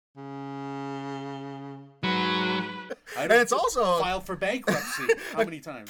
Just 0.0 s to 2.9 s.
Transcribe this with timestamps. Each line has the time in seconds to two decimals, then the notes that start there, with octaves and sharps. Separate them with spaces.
0.17 C#3
2.03 G#2 F#3 B4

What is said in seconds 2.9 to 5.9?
I'd And it's also- filed for bankruptcy. How many times?